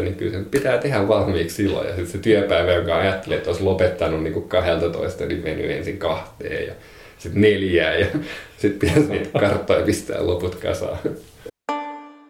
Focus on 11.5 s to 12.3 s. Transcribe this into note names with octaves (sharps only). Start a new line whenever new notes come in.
D4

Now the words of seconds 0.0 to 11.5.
niin kyllä se pitää tehdä valmiiksi silloin. Ja sitten se työpäivä, joka ajattelee, että olisi lopettanut niin 12, niin mennyt ensin kahteen. Ja sitten neljää ja sitten pitäisi niitä karttoja pistää loput kasaan.